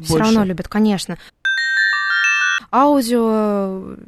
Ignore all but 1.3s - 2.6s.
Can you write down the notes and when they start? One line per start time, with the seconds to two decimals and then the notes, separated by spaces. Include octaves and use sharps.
1.45 G6
1.58 A#6
1.77 A6
1.93 D6
2.10 F6
2.24 E7
2.41 F#6